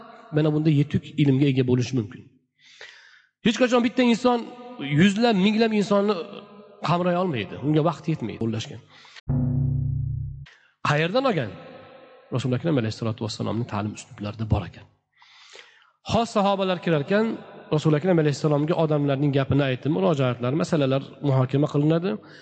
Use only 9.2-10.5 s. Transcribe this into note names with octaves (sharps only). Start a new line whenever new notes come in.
D1 C#3 B3